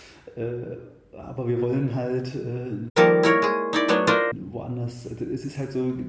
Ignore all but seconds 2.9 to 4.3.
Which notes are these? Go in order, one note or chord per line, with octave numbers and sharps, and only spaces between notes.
D#3 F3 G3 A#3 A4 A#4
E4 A#4 C#5
G#3 G#4
D#4 E4 D5
F#3 A3 B3 D4 C#5
D4 F4 A#4 C5 D#5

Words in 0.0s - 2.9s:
Äh, aber wir wollen halt äh,